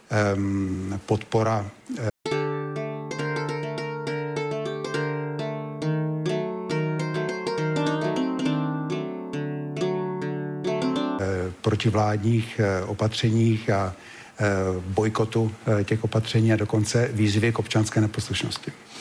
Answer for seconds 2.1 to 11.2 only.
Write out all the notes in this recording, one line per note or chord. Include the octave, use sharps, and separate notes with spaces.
A4
D3 G4
A3
C5
D3 A#4
A4
A#4
A3
A#4
D3 A#4
A4
A3
G4
C5
D3 A#4
A3
D#3
F#3 A3
D#3 A#4
C5
F#3 A3
C5
A#4
D#3 C5
D4
D#4
F#3 A3
C4
C4
D#3 D4
F#3 A3
D3
F#3 A3
D3
F#3 A3
C4
D4